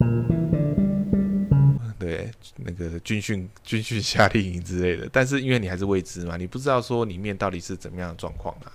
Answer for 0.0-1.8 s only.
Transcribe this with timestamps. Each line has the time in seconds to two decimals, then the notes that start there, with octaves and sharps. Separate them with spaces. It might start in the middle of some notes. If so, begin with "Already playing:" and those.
0.01 A#2
0.30 E3
0.53 D3
0.78 G3
1.13 G3
1.51 C#3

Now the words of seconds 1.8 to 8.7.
对那个军训军训夏令营之类的，但是因为你还是未知嘛，你不知道说里面到底是怎么样的状况啊。